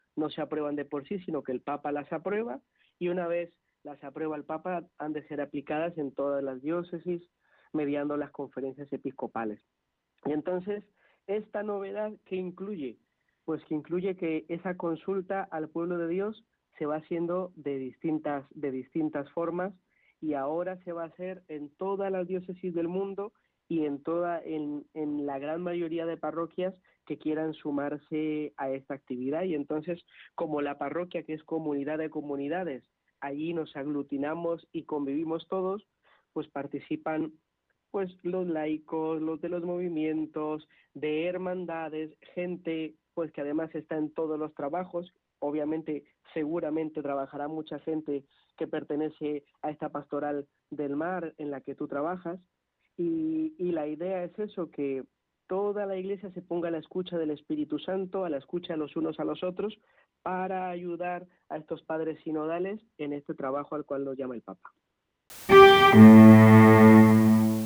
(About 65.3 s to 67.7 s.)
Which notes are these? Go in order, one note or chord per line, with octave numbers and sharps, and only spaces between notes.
G4
A2